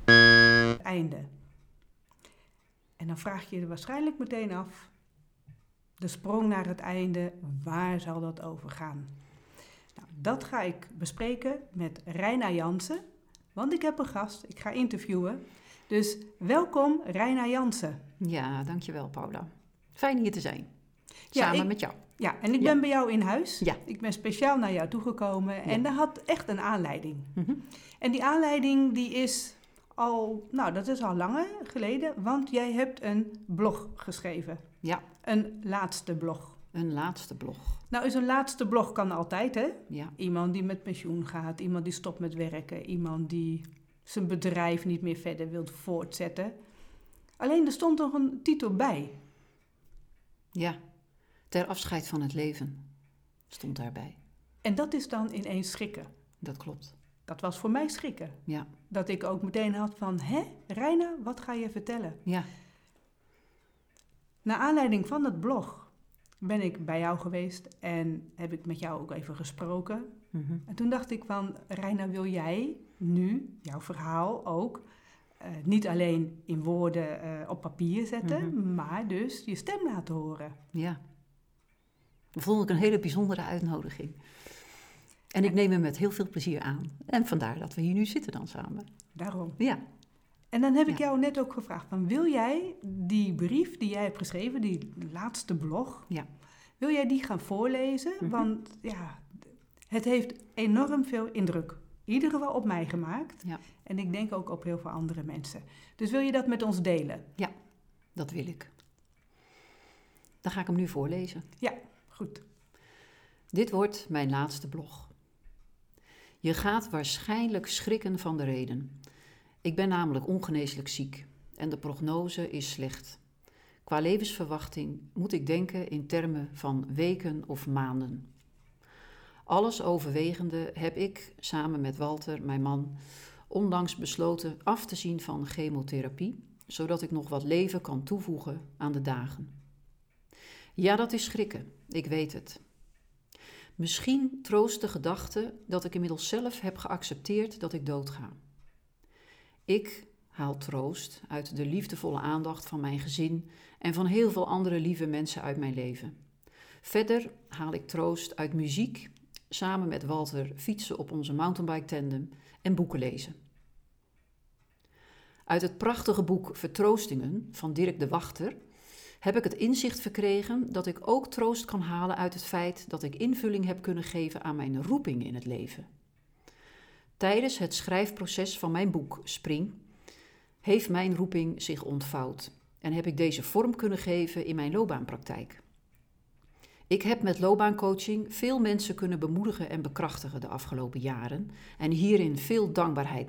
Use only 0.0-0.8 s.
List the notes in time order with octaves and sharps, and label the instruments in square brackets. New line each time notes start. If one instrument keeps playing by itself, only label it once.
[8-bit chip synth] A#2 [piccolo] G#6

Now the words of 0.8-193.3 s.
einde. En dan vraag je je waarschijnlijk meteen af, de sprong naar het einde, waar zal dat over gaan? Nou, dat ga ik bespreken met Reina Jansen, want ik heb een gast, ik ga interviewen. Dus welkom Reina Jansen. Ja, dankjewel Paula. Fijn hier te zijn. Samen ik- met jou. Ja, en ik Ja. ben bij jou in huis. Ja. Ik ben speciaal naar jou toegekomen en dat had echt een aanleiding. Mhm. En die aanleiding die is al, nou dat is al langer geleden, want jij hebt een blog geschreven. Ja, Een laatste blog. een laatste blog. Nou is een laatste blog kan altijd hè. Ja, Iemand die met pensioen gaat, iemand die stopt met werken, iemand die zijn bedrijf niet meer verder wil voortzetten. Alleen er stond nog een titel bij. ja. Ter afscheid van het leven stond daarbij. En dat is dan ineens schrikken. Dat klopt. Dat was voor mij schrikken. Ja, Dat ik ook meteen had van, hè, Reina, wat ga je vertellen? ja, Naar aanleiding van het blog ben ik bij jou geweest en heb ik met jou ook even gesproken. Mhm. En toen dacht ik van, Reina, wil jij nu jouw verhaal ook eh, niet alleen in woorden eh, op papier zetten, Mhm. maar dus je stem laten horen? ja. Dat vond ik een hele bijzondere uitnodiging. En ik neem hem met heel veel plezier aan. En vandaar dat we hier nu zitten dan samen. Daarom. Ja, En dan heb ik Ja. jou net ook gevraagd van, wil jij die brief die jij hebt geschreven, die laatste blog, ja, wil jij die gaan voorlezen? Mhm. Want ja, het heeft enorm veel indruk, in ieder geval op mij gemaakt. Ja. En ik denk ook op heel veel andere mensen. Dus wil je dat met ons delen? dat wil ik. Dan ga ik hem nu voorlezen. Goed. Dit wordt mijn laatste blog. Je gaat waarschijnlijk schrikken van de reden. Ik ben namelijk ongeneeslijk ziek en de prognose is slecht. Qua levensverwachting moet ik denken in termen van weken of maanden. Alles overwegende heb ik, samen met Walter, mijn man, onlangs besloten af te zien van chemotherapie, zodat ik nog wat leven kan toevoegen aan de dagen. Ja, dat is schrikken, ik weet het. Misschien troost de gedachte dat ik inmiddels zelf heb geaccepteerd dat ik doodga. Ik haal troost uit de liefdevolle aandacht van mijn gezin en van heel veel andere lieve mensen uit mijn leven. Verder haal ik troost uit muziek, samen met Walter fietsen op onze mountainbike tandem en boeken lezen. Uit het prachtige boek Vertroostingen van Dirk de Wachter heb ik het inzicht verkregen dat ik ook troost kan halen uit het feit dat ik invulling heb kunnen geven aan mijn roeping in het leven. Tijdens het schrijfproces van mijn boek Spring heeft mijn roeping zich ontvouwd en heb ik deze vorm kunnen geven in mijn loopbaanpraktijk. Ik heb met loopbaancoaching veel mensen kunnen bemoedigen en bekrachtigen de afgelopen jaren en hierin veel dankbaarheid